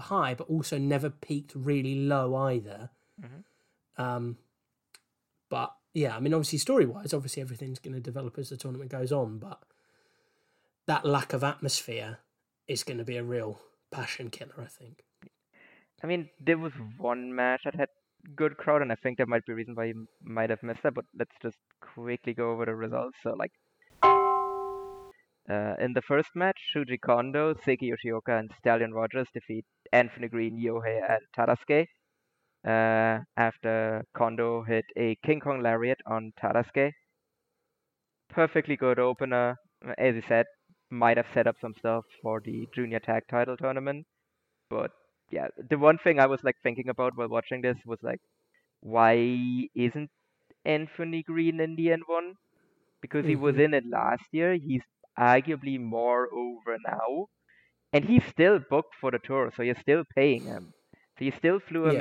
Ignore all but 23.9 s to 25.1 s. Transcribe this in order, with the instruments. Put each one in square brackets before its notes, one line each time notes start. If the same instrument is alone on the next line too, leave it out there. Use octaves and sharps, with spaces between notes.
[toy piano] G4 D#5 F#5 G5 C6 E6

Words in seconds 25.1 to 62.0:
uh, in the first match, Shuji Kondo, Seiki Yoshioka, and Stallion Rogers defeat Anthony Green, Yohei, and Tadasuke. Uh, after Kondo hit a King Kong Lariat on Tadasuke. Perfectly good opener. As you said, might have set up some stuff for the junior tag title tournament. But yeah, the one thing I was like thinking about while watching this was like, why isn't Anthony Green in the N1? Because he was Mhm. in it last year. He's arguably more over now, and he's still booked for the tour, so you're still paying him. So you still flew him